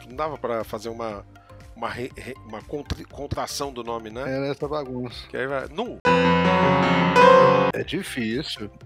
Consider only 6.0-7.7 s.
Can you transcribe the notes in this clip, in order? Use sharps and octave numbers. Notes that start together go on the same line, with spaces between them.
F2 B4
F2
F#3
C#3
F2
F2
B4
F#3 C5
C#3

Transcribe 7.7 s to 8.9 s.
É difícil.